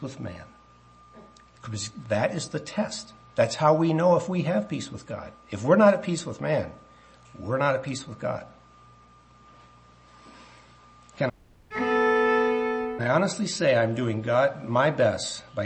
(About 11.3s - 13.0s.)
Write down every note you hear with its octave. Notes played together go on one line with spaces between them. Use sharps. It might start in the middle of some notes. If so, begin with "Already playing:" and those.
B3 A4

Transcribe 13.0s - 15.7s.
I honestly say I'm doing God, my best by